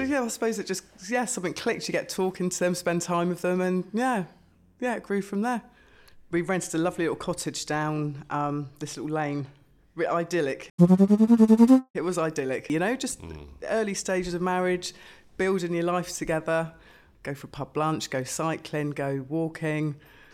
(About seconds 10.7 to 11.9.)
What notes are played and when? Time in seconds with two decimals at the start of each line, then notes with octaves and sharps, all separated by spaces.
10.79 F3
10.88 F#3
10.98 G3
11.09 G#3
11.19 A3
11.28 A#3
11.38 A3
11.48 A3
11.58 A#3
11.68 C4